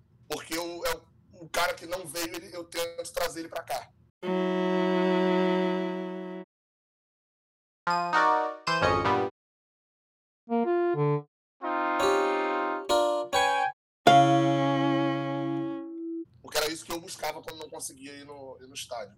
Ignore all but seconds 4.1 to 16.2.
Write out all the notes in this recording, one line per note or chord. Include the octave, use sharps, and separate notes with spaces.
F#3 E4
F3 D#7
D#4 F#4 A#4 D5
E3 C5 G6 D#7 E7
G#1 F2 C#4 D#5 C#7
G2 A#2 G3 B3
A#3
F4
D3
C4 D#4 F4
C#4 G4
D4 F4 A#4
C#4 B4 G5 G#5 C#6
C#3 C#4 E4 F5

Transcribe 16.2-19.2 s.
Porque era isso que eu buscava quando não conseguia ir no, ir no estádio.